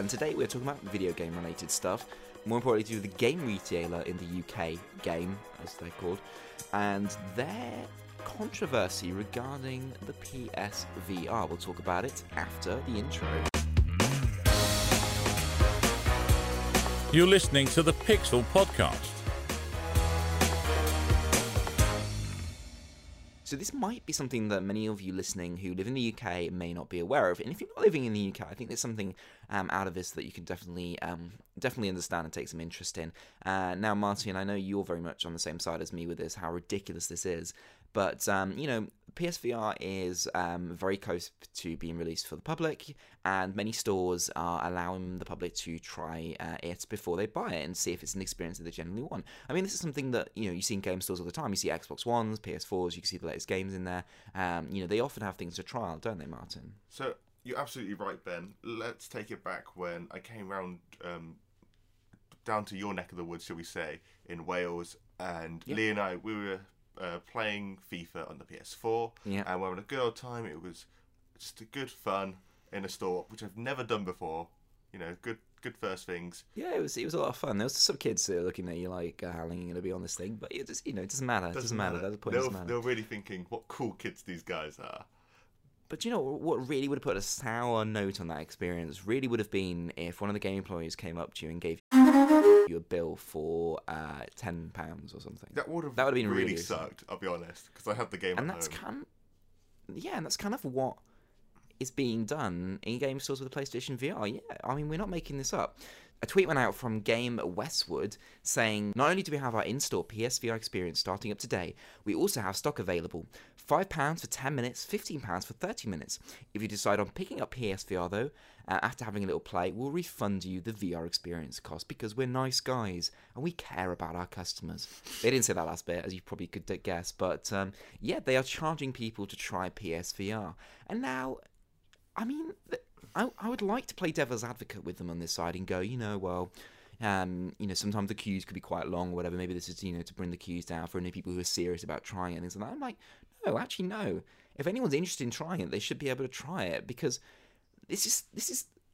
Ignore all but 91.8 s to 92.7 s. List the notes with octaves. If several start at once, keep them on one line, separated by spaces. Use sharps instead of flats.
C4
D#4
C#4
D#4
G#4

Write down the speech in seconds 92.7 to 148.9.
you a bill for uh, ten pounds or something. That would have That would have been really, really sucked. I'll be honest, because I have the game and at that's home. kind, yeah, and that's kind of what is being done in game stores with the PlayStation VR. Yeah, I mean we're not making this up. A tweet went out from Game Westwood saying, Not only do we have our in store PSVR experience starting up today, we also have stock available. £5 for 10 minutes, £15 for 30 minutes. If you decide on picking up PSVR though, uh, after having a little play, we'll refund you the VR experience cost because we're nice guys and we care about our customers. They didn't say that last bit, as you probably could guess, but um, yeah, they are charging people to try PSVR. And now I mean, th- I, I would like to play devil's advocate with them on this side and go, you know, well, um, you know, sometimes the queues could be quite long or whatever. Maybe this is, you know, to bring the queues down for any people who are serious about trying it and things like that. I'm like, no, actually, no. If anyone's interested in trying it, they should be able to try it because this is this is